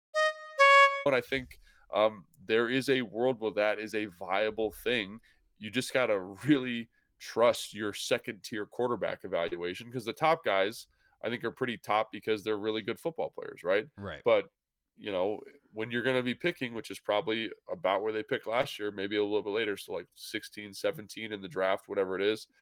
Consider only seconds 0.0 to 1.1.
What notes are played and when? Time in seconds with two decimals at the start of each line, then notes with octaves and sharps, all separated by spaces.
0.14 D#5
0.58 C#5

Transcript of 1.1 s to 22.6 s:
And I think um, there is a world where that is a viable thing. You just got to really trust your second tier quarterback evaluation because the top guys, I think, are pretty top because they're really good football players, right? Right. But you know, when you're going to be picking, which is probably about where they picked last year, maybe a little bit later, so like 16, 17 in the draft, whatever it is.